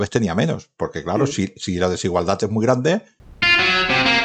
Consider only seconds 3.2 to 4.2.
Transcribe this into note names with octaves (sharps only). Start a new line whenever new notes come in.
F4
F#3
C3
A#3